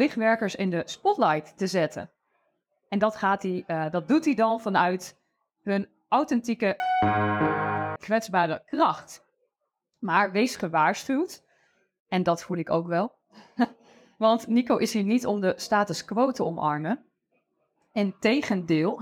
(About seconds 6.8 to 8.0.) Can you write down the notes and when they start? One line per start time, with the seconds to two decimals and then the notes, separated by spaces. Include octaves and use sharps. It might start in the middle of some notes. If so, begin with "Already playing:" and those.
Already playing: F#5
7.02 G#2
7.41 D#3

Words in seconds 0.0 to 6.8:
lichtwerkers in de spotlight te zetten. En dat, gaat hij, dat doet hij dan vanuit hun authentieke,